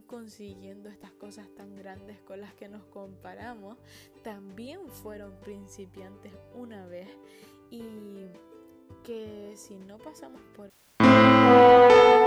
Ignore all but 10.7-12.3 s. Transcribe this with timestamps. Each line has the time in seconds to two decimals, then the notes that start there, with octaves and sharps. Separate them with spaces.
11.00 A2 C4
11.44 B3
11.90 A4